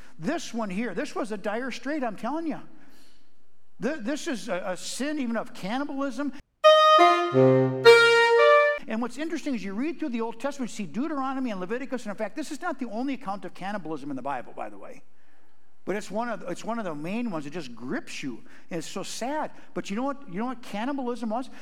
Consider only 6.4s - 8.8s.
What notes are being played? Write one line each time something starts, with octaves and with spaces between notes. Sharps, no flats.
D#5
F4
C3
A#4
D5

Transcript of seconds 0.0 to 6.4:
This one here, this was a dire strait, I'm telling you. This is a, sin even of cannibalism.